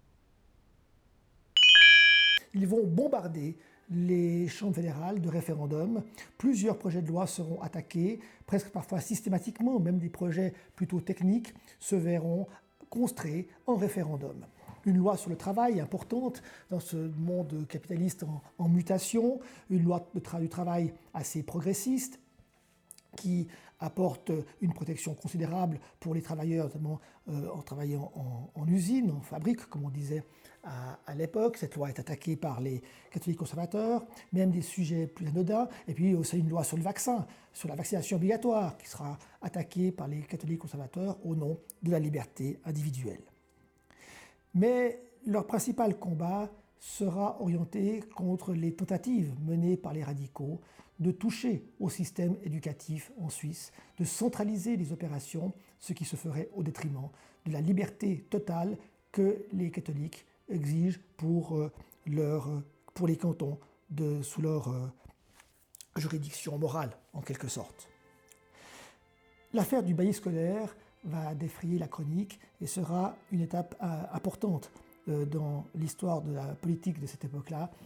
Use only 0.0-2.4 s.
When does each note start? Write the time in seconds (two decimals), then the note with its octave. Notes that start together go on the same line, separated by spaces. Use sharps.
1.57 F#7
1.63 D#7
1.69 G7
1.75 G#6
1.81 D7